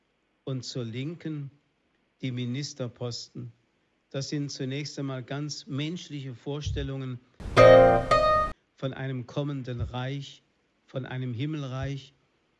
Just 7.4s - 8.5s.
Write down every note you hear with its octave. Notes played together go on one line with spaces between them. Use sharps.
A#2 F3 C4 D#5
D#5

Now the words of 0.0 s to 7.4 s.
und zur Linken die Ministerposten. Das sind zunächst einmal ganz menschliche Vorstellungen